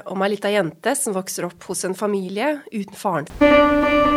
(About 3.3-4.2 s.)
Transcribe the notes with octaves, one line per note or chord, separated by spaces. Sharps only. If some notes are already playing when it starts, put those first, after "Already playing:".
D4
D4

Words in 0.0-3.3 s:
om ei lita jente som vokser opp hos en familie uten faren